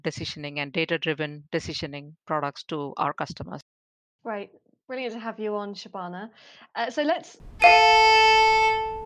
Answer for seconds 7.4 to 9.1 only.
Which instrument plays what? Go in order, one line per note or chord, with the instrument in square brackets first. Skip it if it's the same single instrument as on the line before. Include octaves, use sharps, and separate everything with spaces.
[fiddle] A4 [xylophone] F5 D#7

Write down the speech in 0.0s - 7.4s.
decisioning and data driven decisioning products to our customers. Right. Brilliant to have you on, Shobhana. Uh, so let's